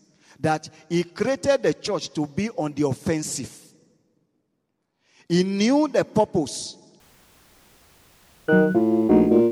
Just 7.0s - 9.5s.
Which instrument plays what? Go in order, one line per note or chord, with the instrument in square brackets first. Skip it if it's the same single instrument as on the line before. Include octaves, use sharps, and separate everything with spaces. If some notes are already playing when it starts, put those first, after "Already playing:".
[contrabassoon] D#3 [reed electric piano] F#3 F#6
[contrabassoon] A2 [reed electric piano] F4
[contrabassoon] A#1 [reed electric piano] A3 D#4 F#4
[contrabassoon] A#2